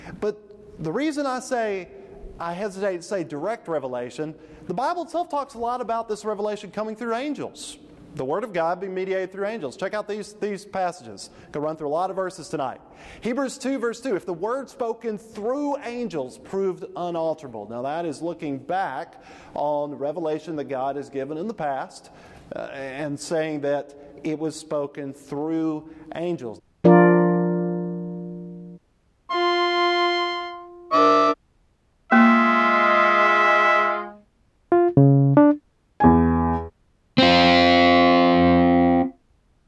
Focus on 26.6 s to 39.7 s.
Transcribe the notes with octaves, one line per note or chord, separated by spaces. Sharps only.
F3 D4 F4 A#4 D5
F4 C6
D4 A#4 E5 D6
G#3 A#3 F4 E5
F4
C#3
D4
E2 G#5
C4 F4